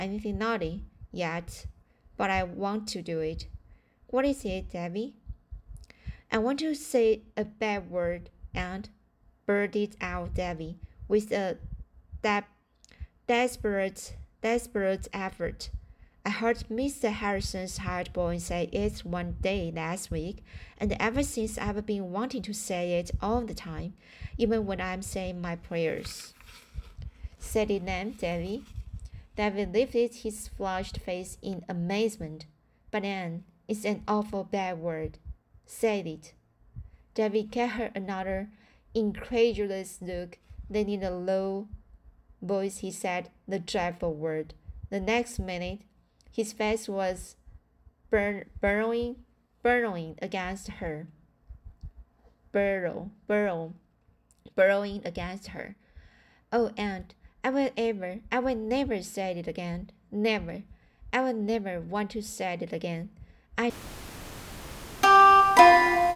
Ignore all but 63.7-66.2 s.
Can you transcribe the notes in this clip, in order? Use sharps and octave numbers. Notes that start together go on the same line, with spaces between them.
G4
F4 B5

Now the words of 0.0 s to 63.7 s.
anything naughty yet, but I want to do it. What is it, Davy? I want to say a bad word and blurted out Davy with a de- desperate, desperate effort. I heard Mr. Harrison's hired boy say it one day last week, and ever since I've been wanting to say it all the time, even when I'm saying my prayers. Said it then, Davy. David lifted his flushed face in amazement. But Anne, it's an awful bad word said it. David gave her another incredulous look. Then, in a low voice, he said the dreadful word. The next minute, his face was burrowing, burrowing against her. Burrow, burrow, burrowing against her. Oh, aunt, I will ever, I will never say it again. Never. I will never want to say it again. I